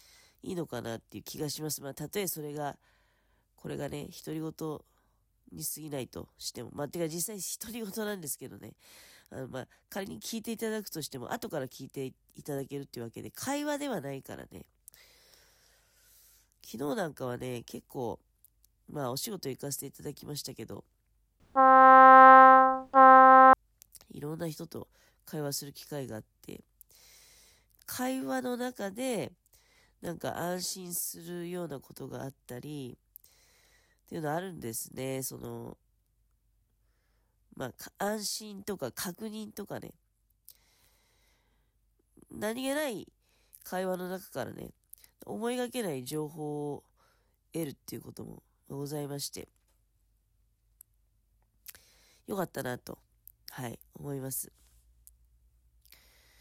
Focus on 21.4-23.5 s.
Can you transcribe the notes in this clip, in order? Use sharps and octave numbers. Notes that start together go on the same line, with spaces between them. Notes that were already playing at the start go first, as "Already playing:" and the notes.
C4
C4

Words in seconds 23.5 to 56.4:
いろんな人と会話する機会があって、会話の中で、なんか安心するようなことがあったり、っていうのあるんですね。その、まあ、安心とか確認とかね、何気ない会話の中からね、思いがけない情報を得るっていうこともございまして、よかったなと、はい、思います。